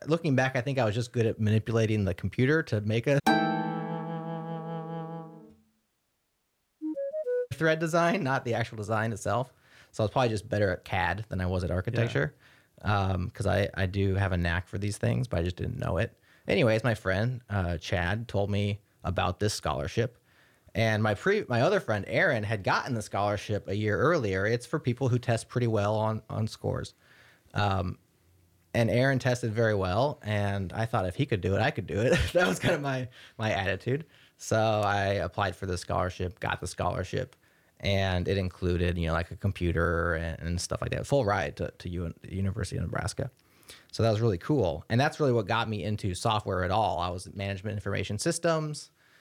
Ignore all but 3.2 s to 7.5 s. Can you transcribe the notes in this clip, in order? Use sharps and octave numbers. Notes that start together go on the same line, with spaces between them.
D#3 E3 G#3 A3 E4 A4 G5
D#4
C#5
D#5
B4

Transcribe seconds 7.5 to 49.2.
thread design, not the actual design itself. So I was probably just better at CAD than I was at architecture. Because I, I do have a knack for these things, but I just didn't know it. Anyways, my friend uh, Chad told me about this scholarship. And my pre my other friend Aaron had gotten the scholarship a year earlier. It's for people who test pretty well on on scores um, and Aaron tested very well, and I thought if he could do it, I could do it. that was kind of my my attitude. So I applied for the scholarship, got the scholarship, and it included you know like a computer and, and stuff like that, full ride to to University of Nebraska. So that was really cool, and that's really what got me into software at all. I was management information systems.